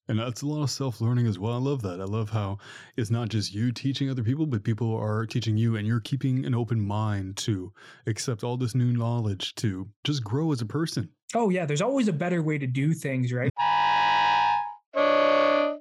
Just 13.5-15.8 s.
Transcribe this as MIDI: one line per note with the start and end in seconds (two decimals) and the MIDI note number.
13.59 14.72 80
13.59 14.72 82
13.59 14.72 83
14.96 15.71 62
14.96 15.71 73
14.96 15.71 75